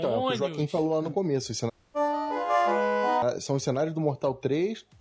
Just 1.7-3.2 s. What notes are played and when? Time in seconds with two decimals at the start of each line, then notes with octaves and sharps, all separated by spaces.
1.95 D4 D5
2.13 D#5
2.30 F4 G#4 B4
2.49 D5
2.66 G#3 B4
3.03 B3 D#4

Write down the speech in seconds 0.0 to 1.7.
Então, é o que o Joaquim falou lá no começo.